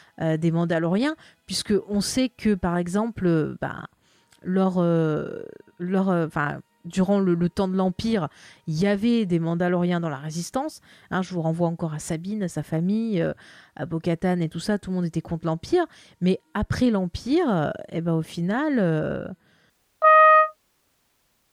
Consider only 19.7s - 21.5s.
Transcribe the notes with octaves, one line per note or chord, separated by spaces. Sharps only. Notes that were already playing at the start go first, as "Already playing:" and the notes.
D#5